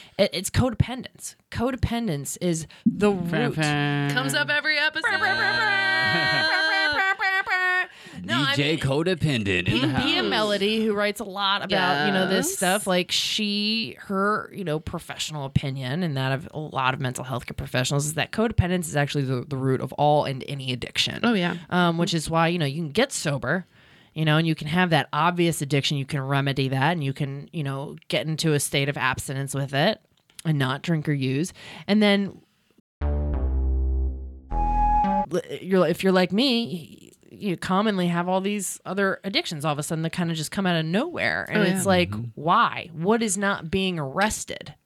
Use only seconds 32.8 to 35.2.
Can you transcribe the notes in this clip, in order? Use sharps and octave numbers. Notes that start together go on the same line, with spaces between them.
D2
C2
E1 G#5
G3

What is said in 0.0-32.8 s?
It, it's codependence. Codependence is the root. comes up every episode No, I DJ mean- codependent in the Pia. Mellody, who writes a lot about you know this stuff, like she, her you know professional opinion and that of a lot of mental health care professionals is that codependence is actually the, the root of all and any addiction. Oh, yeah. um, which is why you know you can get sober. You know, and you can have that obvious addiction. You can remedy that, and you can, you know, get into a state of abstinence with it, and not drink or use. And then,